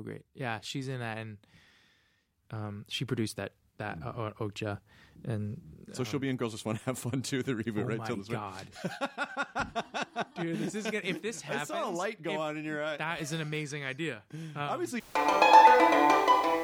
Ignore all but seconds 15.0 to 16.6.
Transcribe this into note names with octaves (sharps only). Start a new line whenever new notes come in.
D3
G3
G#5
A5
B3
E4
D3
G4
B5
E3